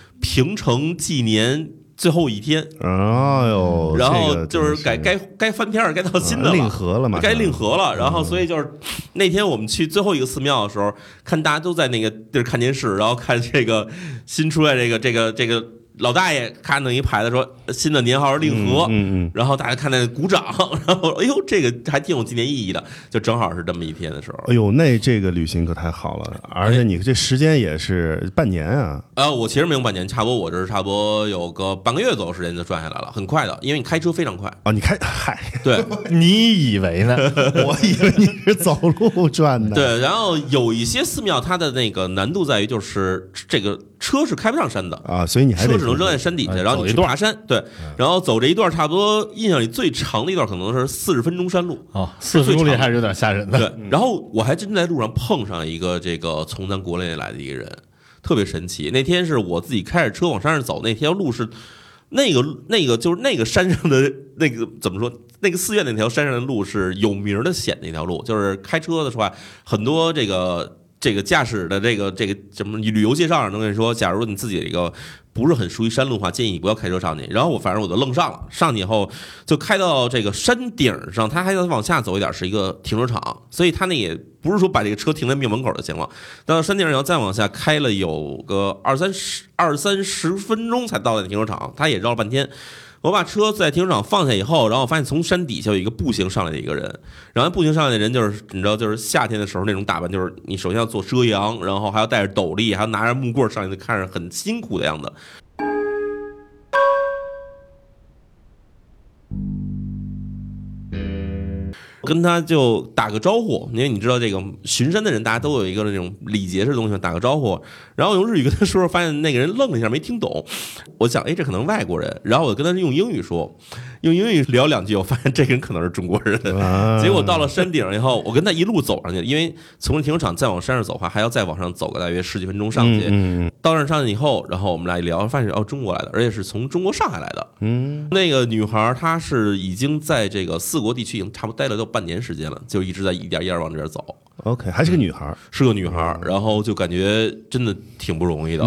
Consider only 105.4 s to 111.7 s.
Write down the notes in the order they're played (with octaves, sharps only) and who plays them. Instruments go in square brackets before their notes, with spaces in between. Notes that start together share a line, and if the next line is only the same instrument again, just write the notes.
[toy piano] D4 G#5 [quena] G#4
[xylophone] C#5 B5 C#6 G6
[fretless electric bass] G1
[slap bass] E2 G2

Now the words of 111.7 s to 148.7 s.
我跟他就打个招呼，因为你知道这个巡山的人，大家都有一个那种礼节式的东西，打个招呼。然后用日语跟他说，发现那个人愣了一下，没听懂。我想，哎，这可能外国人。然后我跟他用英语说，用英语聊两句，我发现这个人可能是中国人。啊 结果到了山顶以后，我跟他一路走上去，因为从停车场再往山上走的话，还要再往上走个大约十几分钟上去。嗯嗯到那儿上去以后，然后我们俩一聊，发现哦，中国来的，而且是从中国上海来的。嗯，那个女孩儿她是已经在这个四国地区已经差不多待了都半年时间了，就一直在一点一点往这边走，，OK，还是个女孩儿，是个女孩儿，然后就感觉真的挺不容易的。